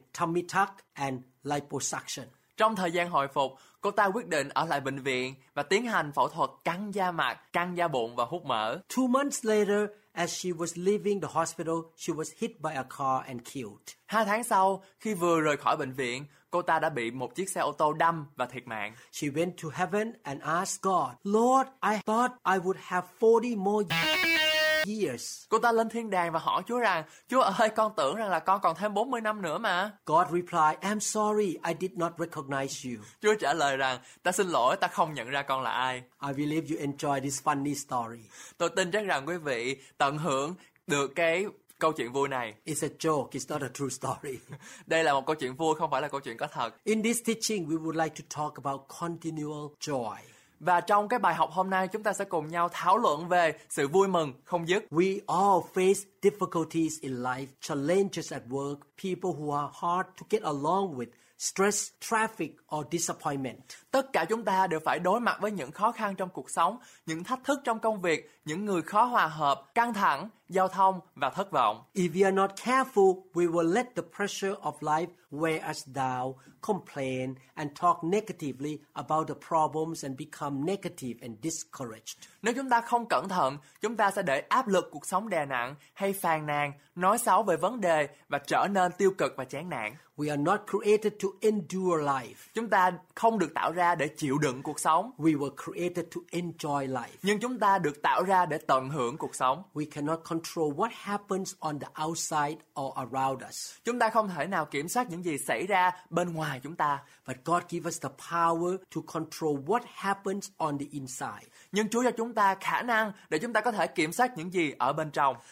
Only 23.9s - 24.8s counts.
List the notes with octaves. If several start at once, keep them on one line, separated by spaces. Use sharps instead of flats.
E3
D#4
F#4
E4
D#4